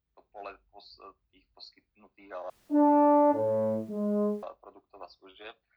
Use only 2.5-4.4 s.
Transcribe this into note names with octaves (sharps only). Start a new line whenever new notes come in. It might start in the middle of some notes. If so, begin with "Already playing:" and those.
D4
A2
G#3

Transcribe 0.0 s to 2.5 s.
to pole pos- tých poskytnutých